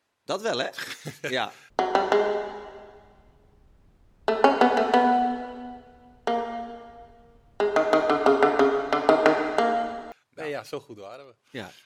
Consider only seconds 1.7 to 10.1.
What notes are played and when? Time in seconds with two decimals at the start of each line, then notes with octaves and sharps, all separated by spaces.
1.79 F#3
1.95 G3
2.12 G#3
4.28 A3
4.44 C#4
4.61 B3
4.77 A3
4.94 B3
6.27 A#3
7.60 G#3
7.76 D#3
7.93 D#3
8.10 D3
8.26 C#3
8.43 D3
8.59 C#3
8.93 D3
9.09 D#3
9.26 D#3
9.58 A#3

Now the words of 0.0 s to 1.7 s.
Dat wel, hè? ja.